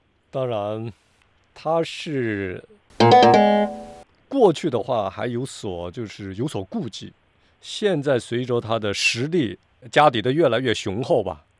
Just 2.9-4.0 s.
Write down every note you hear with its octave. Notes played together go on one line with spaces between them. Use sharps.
A#2
B3
A#2
G#3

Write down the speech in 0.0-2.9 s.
当然，他是